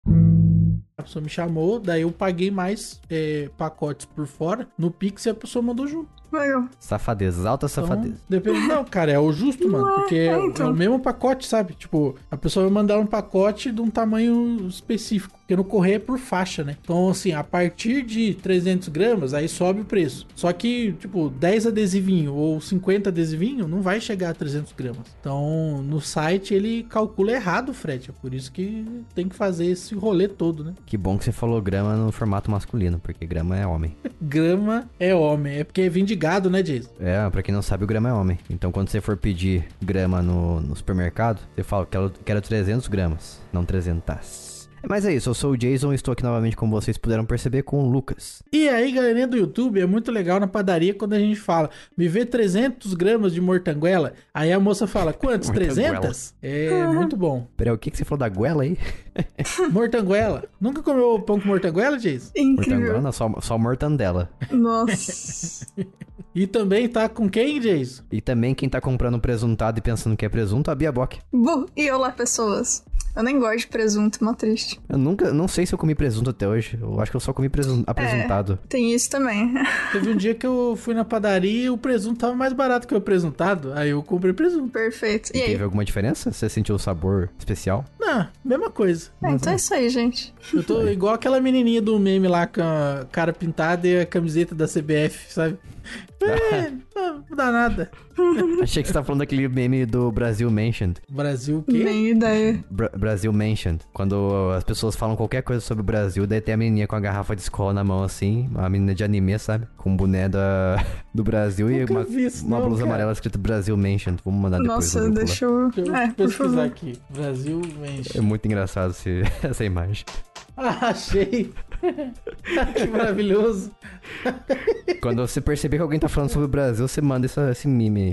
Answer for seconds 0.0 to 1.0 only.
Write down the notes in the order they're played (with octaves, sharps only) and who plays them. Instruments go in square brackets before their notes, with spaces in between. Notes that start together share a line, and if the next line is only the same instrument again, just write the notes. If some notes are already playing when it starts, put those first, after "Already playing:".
[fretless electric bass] A1 G#2 B2 E3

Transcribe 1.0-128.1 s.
A pessoa me chamou, daí eu paguei mais é, pacotes por fora no Pix e a pessoa mandou junto. Legal. Safadezas, alta Então, safadeza. depende. Não, cara, é o justo, mano. Ué, Porque é, é, então. é o mesmo pacote, sabe? Tipo, a pessoa vai mandar um pacote de um tamanho específico. Porque no correio é por faixa, né? Então, assim, a partir de 300 gramas, aí sobe o preço. Só que, tipo, 10 adesivinho ou 50 adesivinho não vai chegar a 300 gramas. Então, no site ele calcula errado o frete. É por isso que tem que fazer esse rolê todo, né? Que bom que você falou grama no formato masculino, porque grama é homem. Grama é homem. É porque vem de gado, né, Jason? É, pra quem não sabe, o grama é homem. Então quando você for pedir grama no, no supermercado, você fala que quero, quero 300 gramas, não 300. Mas é isso, eu sou o Jason e estou aqui novamente, como vocês puderam perceber, com o Lucas. E aí, galerinha do YouTube, é muito legal na padaria quando a gente fala, me vê 300 gramas de mortanguela. Aí a moça fala, quantos? Mortanguela. 300? É muito bom. Peraí, o que, que você falou da goela aí? Mortanguela. Nunca comeu pão com mortanguela, Jason? Mortanguela, Incrível. não, só, só mortandela. Nossa. E também tá com quem, Jason? E também quem tá comprando presuntado e pensando que é presunto, a Bia Bock. Bu, e olá, pessoas. Eu nem gosto de presunto, mó triste. Eu nunca, não sei se eu comi presunto até hoje. Eu acho que eu só comi presun, apresentado. Tem isso também. Teve um dia que eu fui na padaria e o presunto tava mais barato que o apresentado. Aí eu comprei presunto. Perfeito. E E aí? teve alguma diferença? Você sentiu o sabor especial? Não, mesma coisa. É, então é isso aí, gente. Eu tô igual aquela menininha do meme lá com a cara pintada e a camiseta da CBF, sabe? É, não dá nada. Achei que você tava falando daquele meme do Brasil Mentioned. Brasil o quê? Nem ideia. Bra- Brasil Mentioned. Quando as pessoas falam qualquer coisa sobre o Brasil, daí tem a menininha com a garrafa de escola na mão, assim. Uma menina de anime, sabe? Com um boné da, do Brasil Nunca e uma, isso uma não, blusa cara. amarela escrito Brasil Mentioned. Vamos mandar depois Nossa, deixa eu. Deixa eu É, pesquisar aqui. Brasil vence. É muito engraçado esse- essa imagem. Ah, achei. que maravilhoso. Quando você perceber que alguém tá falando sobre o Brasil, você manda essa- esse meme